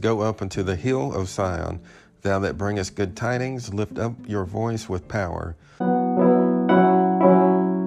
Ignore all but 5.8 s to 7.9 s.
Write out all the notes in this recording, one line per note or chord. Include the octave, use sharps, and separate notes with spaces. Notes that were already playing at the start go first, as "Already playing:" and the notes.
Already playing: F#3 B3 E4 F#5
F#3 B3 E4
F#3 C#4 E4 F#5
F#3 C#4 E4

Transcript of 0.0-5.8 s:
Go up into the hill of Sion, thou that bringest good tidings, lift up your voice with power.